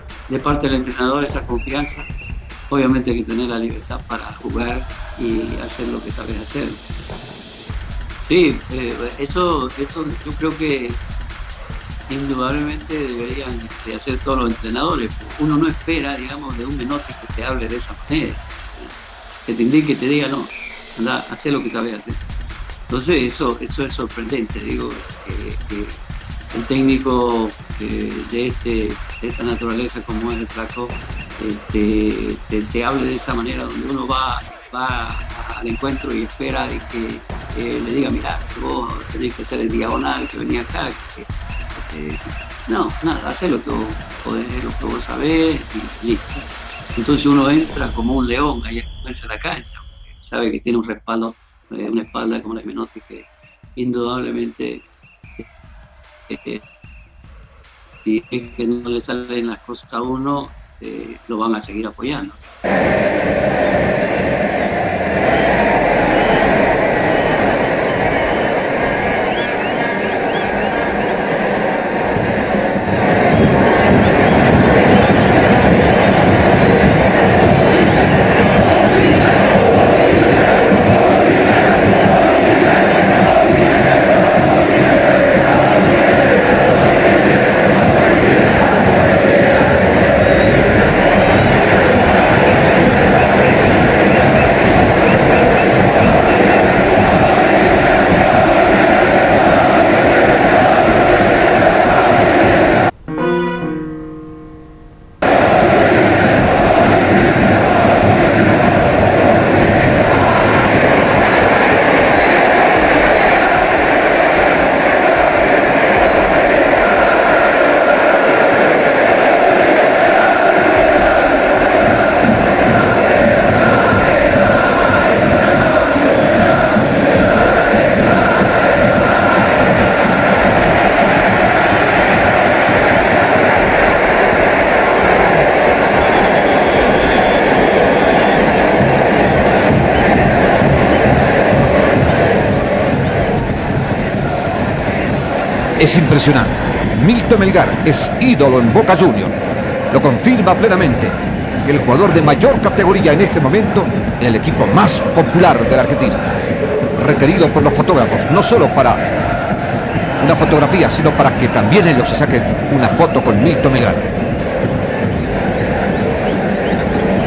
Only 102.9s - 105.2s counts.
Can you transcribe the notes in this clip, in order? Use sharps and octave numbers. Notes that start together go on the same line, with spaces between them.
D#3
F3 B3 F4 B4
D#3